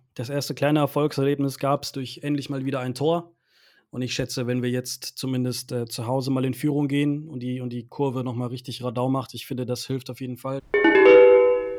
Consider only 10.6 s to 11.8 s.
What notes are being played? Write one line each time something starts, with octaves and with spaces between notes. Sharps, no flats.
G#4
E4
G4
B4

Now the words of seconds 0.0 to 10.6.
das erste kleine Erfolgserlebnis gab es durch endlich mal wieder ein Tor. Und ich schätze, wenn wir jetzt zumindest äh, zu Hause mal in Führung gehen und die, und die Kurve nochmal richtig Radau macht, ich finde, das hilft auf jeden Fall.